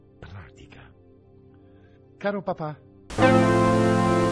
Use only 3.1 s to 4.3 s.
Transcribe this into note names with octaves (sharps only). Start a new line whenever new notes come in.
A2 F3 C4